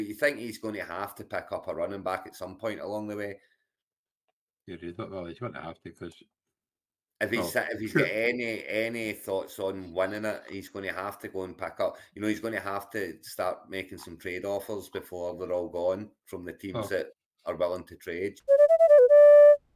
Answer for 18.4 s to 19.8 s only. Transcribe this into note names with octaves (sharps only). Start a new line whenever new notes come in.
C#5
D5
E5
E5
D5
B4
D5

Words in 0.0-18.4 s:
you think he's going to have to pick up a running back at some point along the way? Yeah, well, he's going to have to because if he's oh, if he's got any any thoughts on winning it, he's going to have to go and pick up. You know, he's going to have to start making some trade offers before they're all gone from the teams oh. that are willing to trade.